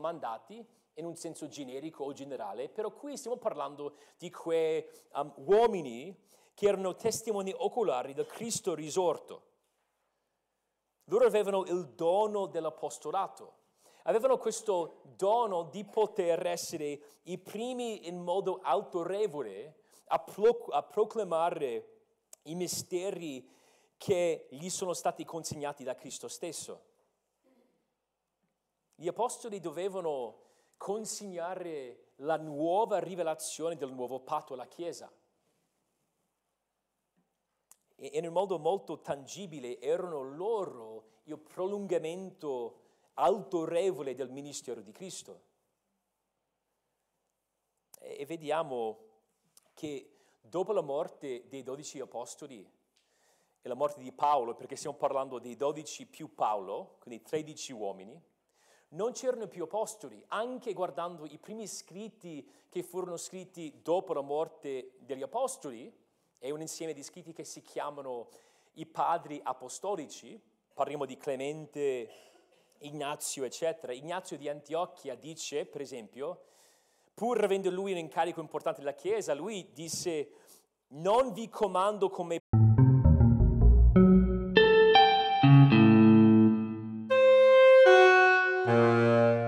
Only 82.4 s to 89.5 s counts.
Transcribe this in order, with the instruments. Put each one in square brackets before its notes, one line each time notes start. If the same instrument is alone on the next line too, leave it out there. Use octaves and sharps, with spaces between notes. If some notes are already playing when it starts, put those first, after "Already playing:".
[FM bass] A2
C3
D#2
A#2
G#1
A#1
F#3
[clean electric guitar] A4
G5
C#3
A2
[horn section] C5
F#4
A#2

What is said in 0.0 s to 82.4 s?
mandati in un senso generico o generale, però qui stiamo parlando di quei um, uomini che erano testimoni oculari del Cristo risorto. Loro avevano il dono dell'apostolato, avevano questo dono di poter essere i primi in modo autorevole a, pro- a proclamare i misteri che gli sono stati consegnati da Cristo stesso. Gli apostoli dovevano consegnare la nuova rivelazione del nuovo patto alla Chiesa. E in un modo molto tangibile erano loro il prolungamento autorevole del ministero di Cristo. E vediamo che Dopo la morte dei dodici apostoli e la morte di Paolo, perché stiamo parlando dei dodici più Paolo, quindi tredici uomini, non c'erano più apostoli, anche guardando i primi scritti che furono scritti dopo la morte degli apostoli, è un insieme di scritti che si chiamano i padri apostolici, parliamo di Clemente, Ignazio, eccetera. Ignazio di Antiochia dice, per esempio, pur avendo lui un incarico importante della Chiesa, lui disse, non vi comando come